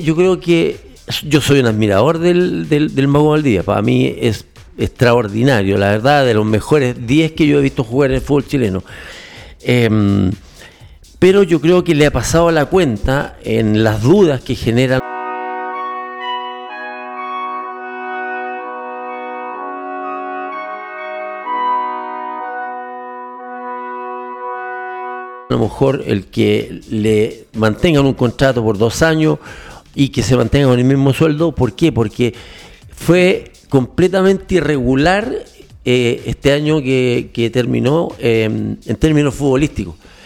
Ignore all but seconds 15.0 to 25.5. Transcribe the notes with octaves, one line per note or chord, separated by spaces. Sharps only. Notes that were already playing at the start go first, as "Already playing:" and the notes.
Already playing: B3 D#4 F#4
D#6
B3 F#4 C#6
B5
B3 D#4 F#4 G#5
C#6
B3 D#4 F#4
D#6
B3 D#4 F#4
C#6
G#3 C#4 F#4
D#6
G#3 D#4 F#4 C#6
C#6
B3 D#4 F#4 B5
B3 F#4 F#5
B3 F#4
B3 F#4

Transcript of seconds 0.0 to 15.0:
Yo creo que yo soy un admirador del, del, Mago Valdía. Para mí es extraordinario, la verdad, de los mejores 10 que yo he visto jugar en el fútbol chileno. Em, pero yo creo que le ha pasado la cuenta en las dudas que genera a